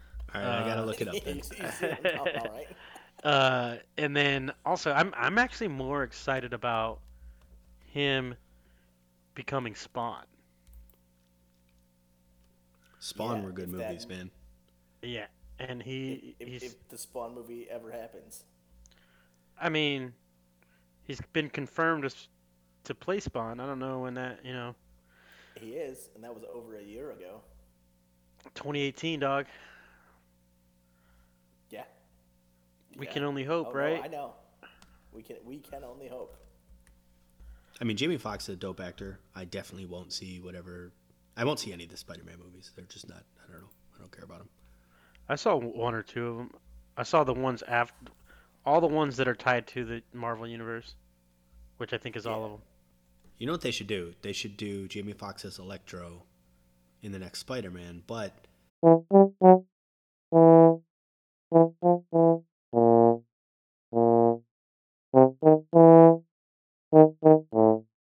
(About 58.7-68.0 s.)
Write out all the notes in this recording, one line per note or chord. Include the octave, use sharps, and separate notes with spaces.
E3
G3
F#3
E3
E3
F3
E3
A#2
A#2
C3
D#3
E3
D#3
D#3
A2